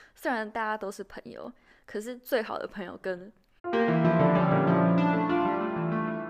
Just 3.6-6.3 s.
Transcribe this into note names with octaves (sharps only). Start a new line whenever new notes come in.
F4
A#3 G4
E3 E4
F3 E4
D3 D4
G3 C#4
A#2 D4
F3 E4
A#2
D4
A3
D4 F4
G3
A3
E3
A3
E3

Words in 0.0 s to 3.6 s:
虽然大家都是朋友，可是最好的朋友跟